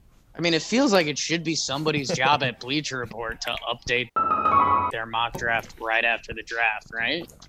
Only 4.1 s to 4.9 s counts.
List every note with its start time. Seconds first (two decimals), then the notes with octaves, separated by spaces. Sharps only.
4.16 E6
4.31 D#6
4.45 D#6
4.51 C#6
4.60 B5
4.67 C#6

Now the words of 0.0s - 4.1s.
I mean, it feels like it should be somebody's job at Bleacher Report to update